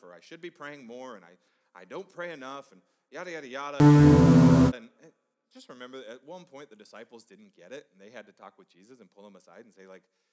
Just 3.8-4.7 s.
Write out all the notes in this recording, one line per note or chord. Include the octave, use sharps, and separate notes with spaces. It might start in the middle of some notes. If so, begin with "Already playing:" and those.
Already playing: D3
E2 C3